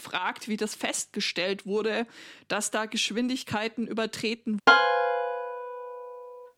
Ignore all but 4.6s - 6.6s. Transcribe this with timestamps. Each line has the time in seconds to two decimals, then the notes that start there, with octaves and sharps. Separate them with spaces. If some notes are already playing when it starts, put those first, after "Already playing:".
4.67 B4 C5 F5 G#5